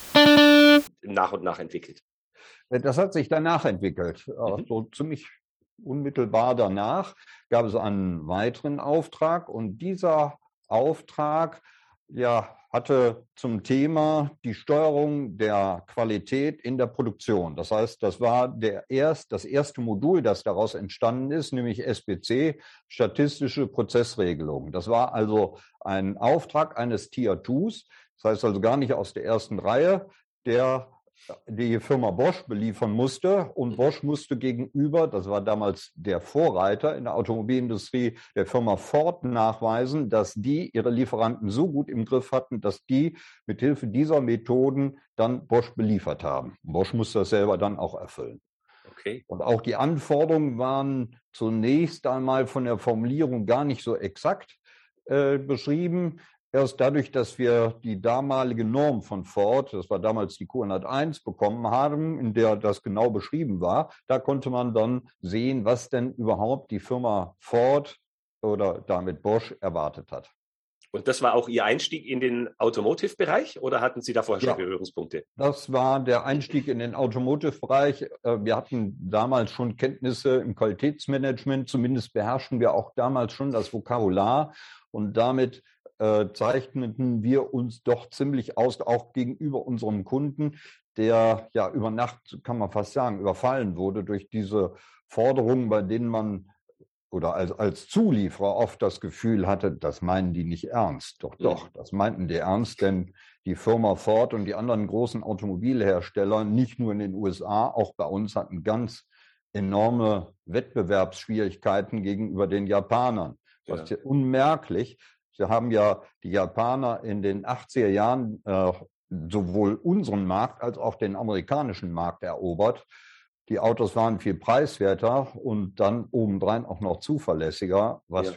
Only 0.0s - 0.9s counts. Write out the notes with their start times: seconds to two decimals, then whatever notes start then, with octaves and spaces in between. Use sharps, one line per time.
0.16 D4
0.26 D4
0.37 D4